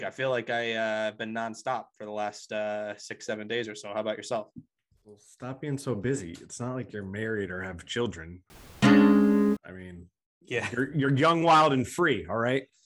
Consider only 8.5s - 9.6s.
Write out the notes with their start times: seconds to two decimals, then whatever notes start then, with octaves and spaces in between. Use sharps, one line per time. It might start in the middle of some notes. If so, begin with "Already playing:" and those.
8.82 G#3 C#4 D4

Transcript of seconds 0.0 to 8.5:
I feel like I uh been nonstop for the last uh six seven days or so. How about yourself? Well, stop being so busy. It's not like you're married or have children.